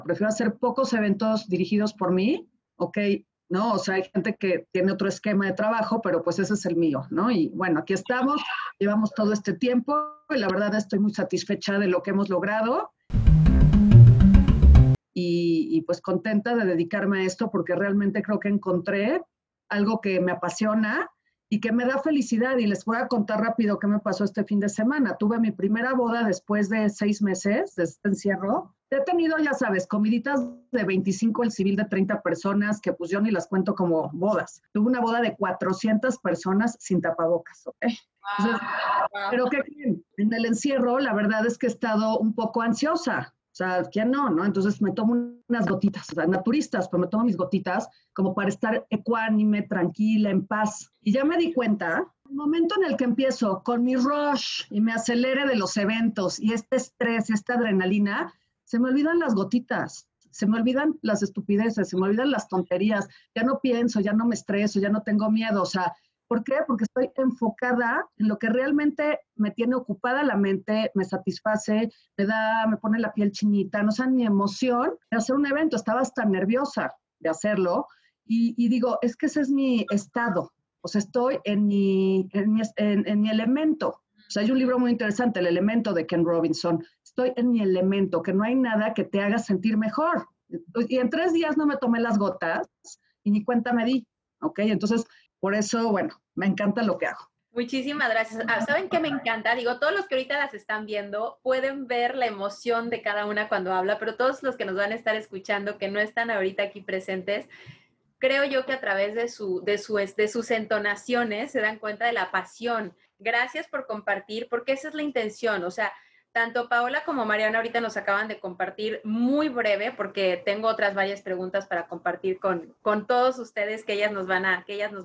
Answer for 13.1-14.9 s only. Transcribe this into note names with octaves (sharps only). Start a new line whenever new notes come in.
A2
D#3
C2
D3
G#3
A#2
C3
G3
C#4
D2
C#2
C3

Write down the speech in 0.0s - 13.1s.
Prefiero hacer pocos eventos dirigidos por mí, ok, ¿no? O sea, hay gente que tiene otro esquema de trabajo, pero pues ese es el mío, ¿no? Y bueno, aquí estamos, llevamos todo este tiempo y la verdad estoy muy satisfecha de lo que hemos logrado